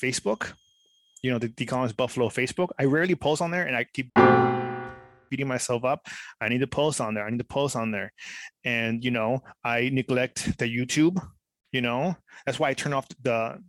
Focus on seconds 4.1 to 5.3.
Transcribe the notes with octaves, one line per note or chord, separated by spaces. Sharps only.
G#2 B2 A3 C4 G4 D6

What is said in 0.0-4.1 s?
Facebook, you know, the Decolonized Buffalo Facebook. I rarely post on there and I keep